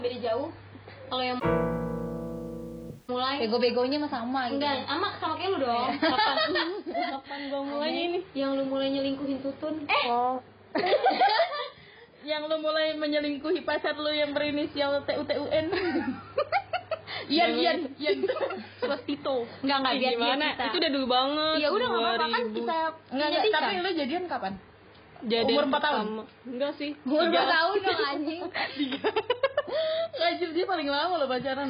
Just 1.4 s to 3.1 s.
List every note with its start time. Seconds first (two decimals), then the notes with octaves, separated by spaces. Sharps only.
1.41 A#1 E3 E4 A#4 C#5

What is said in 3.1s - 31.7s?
mulai bego-begonya mah sama gitu enggak, sama sama kayak lu dong. Kapan? Kapan gue mulainya ini? yang lu mulai nyelingkuhin tutun. Eh, Oh, yang lu mulai menyelingkuhi pacar lu yang berinisial TUTUN. Ian, Ian, Ian. Swastito. enggak enggak biar gimana? kita. Itu udah dulu banget. Ya udah nggak apa-apa kan 2000. kita Enggak, enggak, tapi lu jadian kapan? Jadian Umur empat tahun? pertama. Enggak sih. Umur Tiga. berapa tahun dong anjing? Anjir dia paling lama lo pacaran